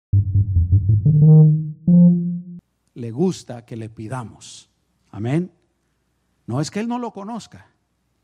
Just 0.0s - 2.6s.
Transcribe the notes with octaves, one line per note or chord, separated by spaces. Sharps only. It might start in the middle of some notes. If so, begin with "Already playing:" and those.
G2
G2
F2
G2
A2
D3
D#3
F3